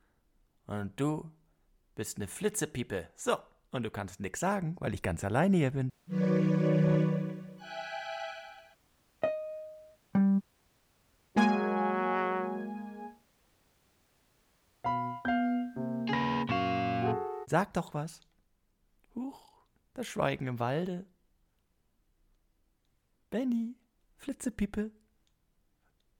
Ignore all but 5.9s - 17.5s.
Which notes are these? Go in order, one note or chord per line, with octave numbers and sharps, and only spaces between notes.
D#3 F#3 B4 C#5 D5
E5 G5 G#5 F#6
D#5
G3
F#3 G#3 A#3 G#5
B2 F5 B5
B3 F5 G6
C3 A#3
C#3 G#4 B4 A#6
F#2 A#2 F5 C#6 E7
F#4 G#4 A4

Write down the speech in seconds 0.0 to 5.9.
und du bist eine Flitzepiepe. So, und du kannst nichts sagen, weil ich ganz alleine hier bin.